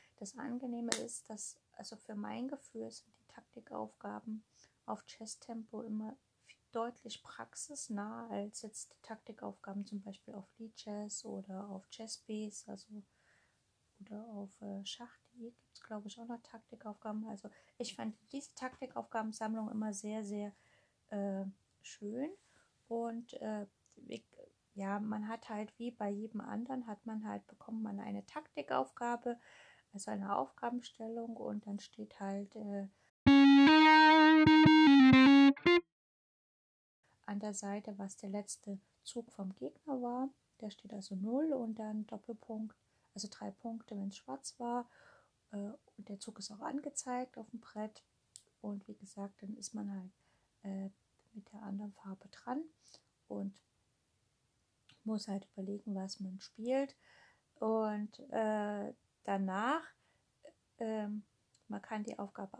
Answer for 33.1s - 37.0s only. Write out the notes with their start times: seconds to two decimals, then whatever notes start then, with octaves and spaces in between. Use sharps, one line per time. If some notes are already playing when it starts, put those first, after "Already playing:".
33.27 C#4
33.67 D#4
34.47 D#4
34.66 D#4
34.87 C#4
35.00 C4
35.13 C4
35.26 C#4
35.66 F4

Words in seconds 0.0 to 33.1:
Das Angenehme ist, dass also für mein Gefühl sind die Taktikaufgaben auf Chess-Tempo immer deutlich praxisnah als jetzt die Taktikaufgaben zum Beispiel auf Lichess oder auf Chessbase, also oder auf äh, Schach.de gibt es glaube ich auch noch Taktikaufgaben. Also ich fand diese Taktikaufgabensammlung immer sehr, sehr äh, schön und äh, ja, man hat halt wie bei jedem anderen, hat man halt, bekommt man eine Taktikaufgabe, also eine Aufgabenstellung und dann steht halt äh,